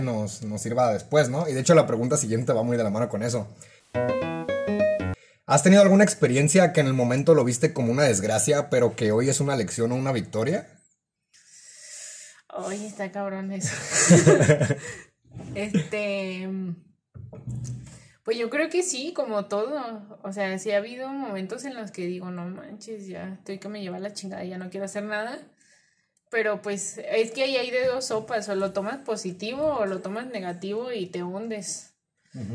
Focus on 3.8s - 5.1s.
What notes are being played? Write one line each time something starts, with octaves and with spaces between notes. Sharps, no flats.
B2
C5
E3
C#5
G#3
D#5
F#2